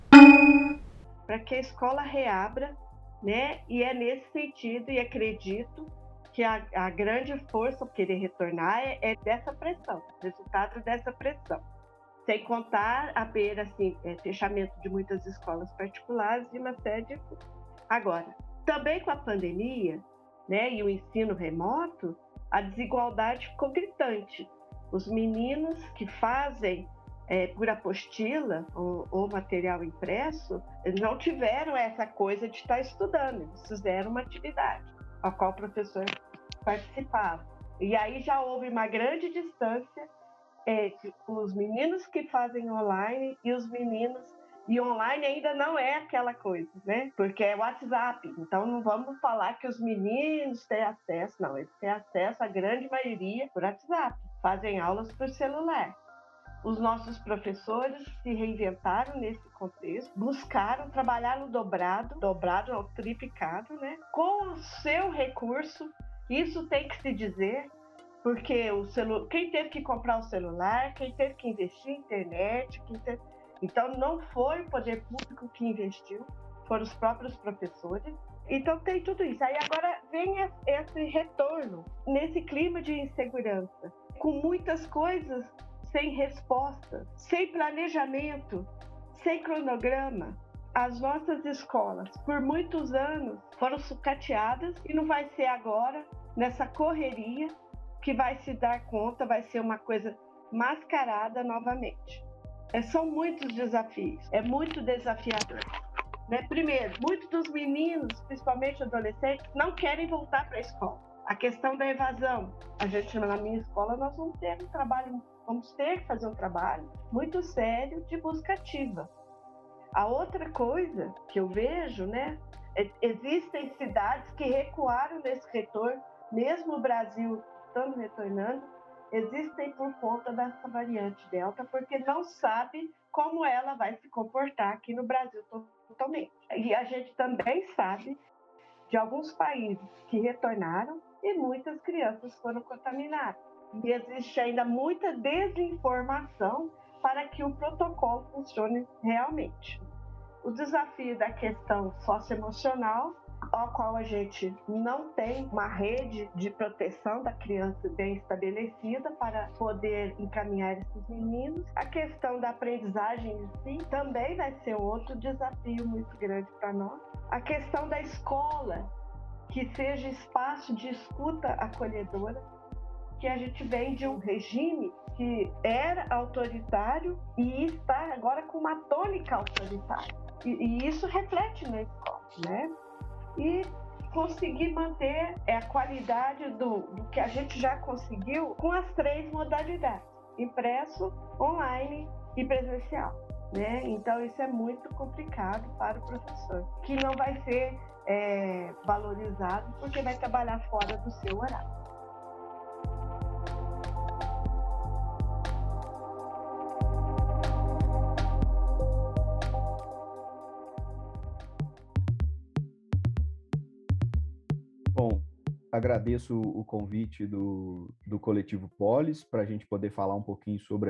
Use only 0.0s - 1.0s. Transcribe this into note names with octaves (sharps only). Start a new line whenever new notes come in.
C#4 D4 D#7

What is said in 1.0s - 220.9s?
para que a escola reabra, né? E é nesse sentido, e acredito que a, a grande força para querer retornar é, é, dessa pressão, resultado dessa pressão. Sem contar a beira, assim, é, fechamento de muitas escolas particulares e uma série de Agora, também com a pandemia, né, e o ensino remoto, a desigualdade ficou gritante. Os meninos que fazem é, por apostila ou, ou, material impresso, não tiveram essa coisa de estar estudando, eles fizeram uma atividade a qual o professor participava. E aí já houve uma grande distância entre os meninos que fazem online e os meninos e online ainda não é aquela coisa, né? Porque é WhatsApp. Então não vamos falar que os meninos têm acesso, não. Eles têm acesso, a grande maioria, por WhatsApp. Fazem aulas por celular. Os nossos professores se reinventaram nesse contexto, buscaram trabalhar no dobrado, dobrado ao triplicado, né? Com o seu recurso, isso tem que se dizer, porque o celu... quem teve que comprar o celular, quem teve que investir em internet, quem teve... então não foi o poder público que investiu, foram os próprios professores. Então tem tudo isso. Aí agora vem esse retorno nesse clima de insegurança, com muitas coisas sem resposta, sem planejamento, sem cronograma. As nossas escolas, por muitos anos, foram sucateadas e não vai ser agora, nessa correria, que vai se dar conta, vai ser uma coisa mascarada novamente. É, são muitos desafios, é muito desafiador. Né? Primeiro, muitos dos meninos, principalmente adolescentes, não querem voltar para a escola. A questão da evasão. A gente, na minha escola, nós vamos ter um trabalho vamos ter que fazer um trabalho muito sério de busca ativa. A outra coisa que eu vejo, né, é, existem cidades que recuaram nesse retorno, mesmo o Brasil estando retornando, existem por conta dessa variante Delta, porque não sabe como ela vai se comportar aqui no Brasil totalmente. E a gente também sabe de alguns países que retornaram e muitas crianças foram contaminadas e existe ainda muita desinformação para que o protocolo funcione realmente. O desafio da questão socioemocional, ao qual a gente não tem uma rede de proteção da criança bem estabelecida para poder encaminhar esses meninos. A questão da aprendizagem em si também vai ser outro desafio muito grande para nós. A questão da escola, que seja espaço de escuta acolhedora, que a gente vem de um regime que era autoritário e está agora com uma tônica autoritária. E, e isso reflete na escola, né? E conseguir manter é, a qualidade do, do que a gente já conseguiu com as três modalidades: impresso, online e presencial. Né? Então isso é muito complicado para o professor, que não vai ser é, valorizado porque vai trabalhar fora do seu horário. Agradeço o convite do, do coletivo Polis para a gente poder falar um pouquinho sobre